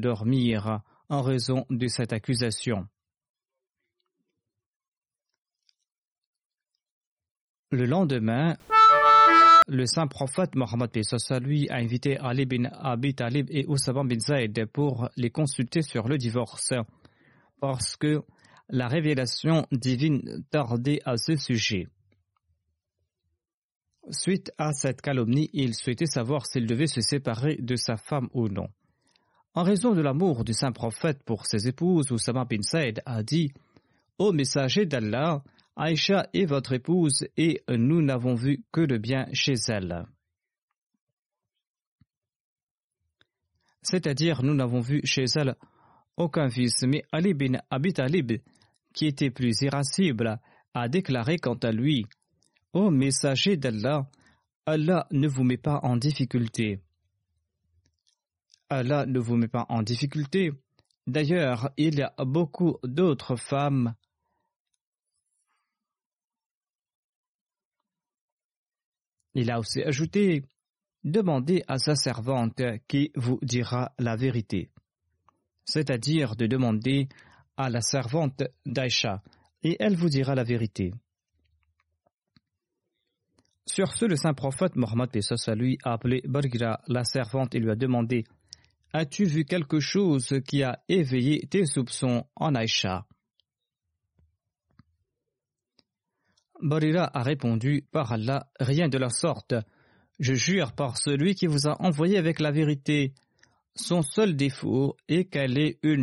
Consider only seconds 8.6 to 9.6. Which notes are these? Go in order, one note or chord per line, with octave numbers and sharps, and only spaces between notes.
A4
D5
A4
E4
E5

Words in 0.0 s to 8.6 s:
dormir en raison de cette accusation. Le lendemain,